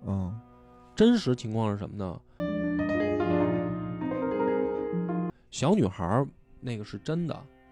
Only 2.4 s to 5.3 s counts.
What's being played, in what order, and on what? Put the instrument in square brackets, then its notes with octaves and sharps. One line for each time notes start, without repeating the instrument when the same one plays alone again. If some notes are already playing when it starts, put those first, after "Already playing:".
Already playing: [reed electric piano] D#2 F3 D4 [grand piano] D5
[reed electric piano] G#3
D4
[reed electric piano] G2 [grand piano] D#5
[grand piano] D#5
[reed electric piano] F4
[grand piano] G#4
[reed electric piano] G2
[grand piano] F4
[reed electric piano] F3
[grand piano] D4
[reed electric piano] A#2 [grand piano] D#4
[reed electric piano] C2
C2
C2
[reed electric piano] C4 [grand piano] D#4
[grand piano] C5
[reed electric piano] C4
[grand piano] A#4
[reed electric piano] G3 [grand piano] G#4
[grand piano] A#4
[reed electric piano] C4 [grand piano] G#4
[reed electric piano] D#4
D#4
F3
[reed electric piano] D#4 [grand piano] F4